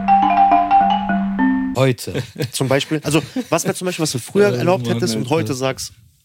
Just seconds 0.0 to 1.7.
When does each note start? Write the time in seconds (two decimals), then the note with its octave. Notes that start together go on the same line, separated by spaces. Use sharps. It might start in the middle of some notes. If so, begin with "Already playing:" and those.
Already playing: G3
0.08 G5
0.22 D4 G#5
0.30 F5
0.37 G5
0.51 D4 F5
0.71 G5
0.81 G3
0.90 G#5
1.09 G3
1.39 C4